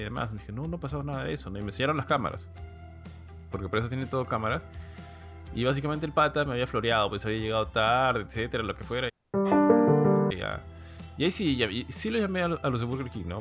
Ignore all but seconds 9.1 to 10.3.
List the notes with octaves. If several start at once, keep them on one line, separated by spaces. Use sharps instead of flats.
G3
D4
A#3
D3
G3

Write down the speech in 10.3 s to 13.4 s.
y ya. Y ahí sí, ya- sí lo llamé a, lo- a los de Burger King, ¿no?